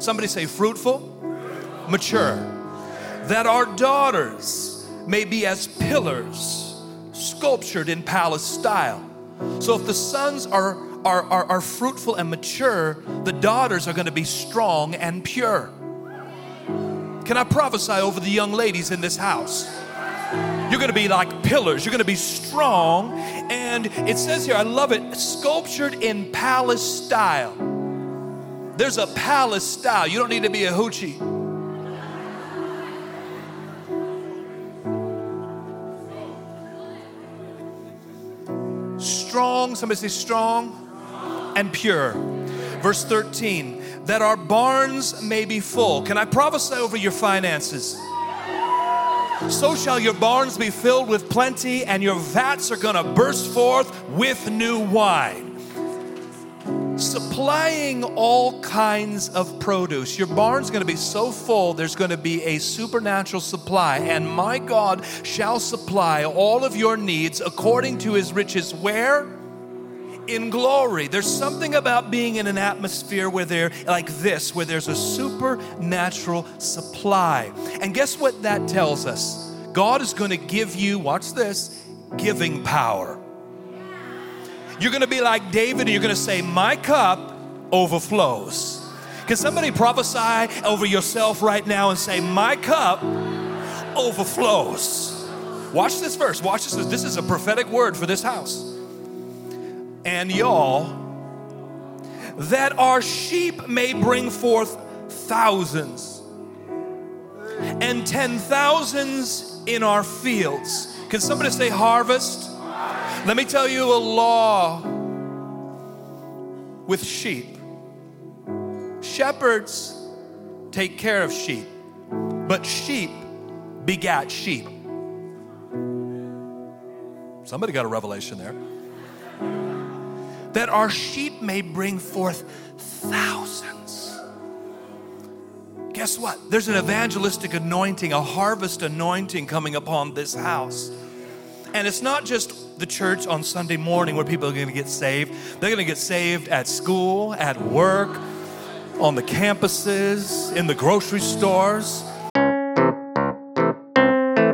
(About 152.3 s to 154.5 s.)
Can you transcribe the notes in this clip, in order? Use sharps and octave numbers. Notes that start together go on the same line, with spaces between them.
C#2 C#4
C3 E3 A3
C#2
C3 E3 A3
C#2 C4
E3 A3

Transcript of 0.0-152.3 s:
Somebody say, fruitful, mature. That our daughters may be as pillars sculptured in palace style. So if the sons are, are, are, are fruitful and mature, the daughters are going to be strong and pure. Can I prophesy over the young ladies in this house? You're gonna be like pillars, you're gonna be strong. And it says here, I love it, sculptured in palace style. There's a palace style. You don't need to be a hoochie. Strong, somebody say strong and pure. Verse 13 that our barns may be full. Can I prophesy over your finances? So shall your barns be filled with plenty, and your vats are gonna burst forth with new wine. Supplying all kinds of produce. Your barn's gonna be so full, there's gonna be a supernatural supply, and my God shall supply all of your needs according to his riches. Where? In glory. There's something about being in an atmosphere where they're like this, where there's a supernatural supply. And guess what that tells us? God is going to give you, watch this, giving power. You're going to be like David and you're going to say, My cup overflows. Can somebody prophesy over yourself right now and say, My cup overflows? Watch this verse. Watch this. This is a prophetic word for this house and y'all, that our sheep may bring forth thousands and ten thousands in our fields. Can somebody say harvest? Let me tell you a law with sheep. Shepherds take care of sheep, but sheep begat sheep. Somebody got a revelation there that our sheep may bring forth thousands. Guess what? There's an evangelistic anointing, a harvest anointing coming upon this house. And it's not just the church on Sunday morning where people are going to get saved. They're going to get saved at school, at work, on the campuses, in the grocery stores,